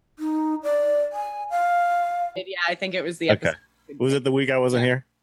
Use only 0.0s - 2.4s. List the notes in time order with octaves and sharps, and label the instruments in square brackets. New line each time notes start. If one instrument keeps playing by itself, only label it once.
[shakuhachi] D#4
D5
G#5
F5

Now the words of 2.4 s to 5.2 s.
did, yeah, I think it was the Okay. Was it the week I wasn't here?